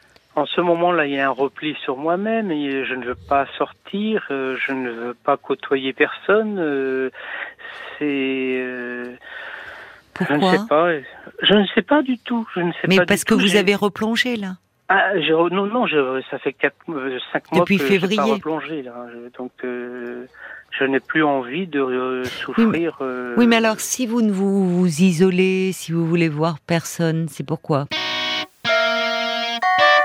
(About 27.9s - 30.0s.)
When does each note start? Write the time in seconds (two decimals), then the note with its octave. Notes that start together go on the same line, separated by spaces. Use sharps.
27.92 D#4 F#4
28.65 A#3 E5 F6 G#6
29.62 F#5 C#6 A#6
29.79 E4 D5